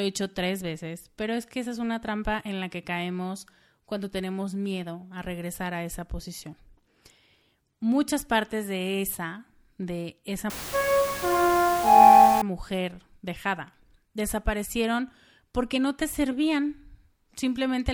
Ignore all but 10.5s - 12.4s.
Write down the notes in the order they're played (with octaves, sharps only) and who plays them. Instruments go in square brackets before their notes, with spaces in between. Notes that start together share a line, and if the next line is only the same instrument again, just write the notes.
[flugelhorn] C#5
F4
[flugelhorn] A3 [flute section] G5 G#5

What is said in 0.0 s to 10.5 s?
lo he dicho tres veces, pero es que esa es una trampa en la que caemos cuando tenemos miedo a regresar a esa posición. Muchas partes de esa, de esa